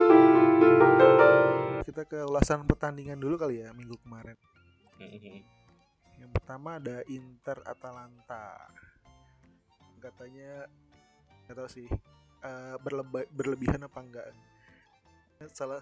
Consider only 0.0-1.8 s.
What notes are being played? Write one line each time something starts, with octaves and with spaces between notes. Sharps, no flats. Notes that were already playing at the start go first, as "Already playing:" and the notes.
Already playing: F4 A4
E4 G4
F4
F4 A4
G4 A#4
A4 C5
A#4 D5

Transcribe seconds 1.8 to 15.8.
kita ke ulasan pertandingan dulu kali ya minggu kemarin yang pertama ada Inter Atalanta katanya nggak tahu sih eh, berleba- berlebihan apa enggak salah